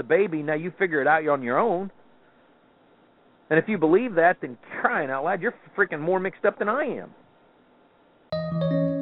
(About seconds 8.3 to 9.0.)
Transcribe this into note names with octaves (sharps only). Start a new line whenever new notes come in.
E3 D#5
E3
C#5
C#4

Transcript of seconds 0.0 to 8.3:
baby. Now you figure it out you're on your own. And if you believe that, then crying out loud, you're freaking more mixed up than I am.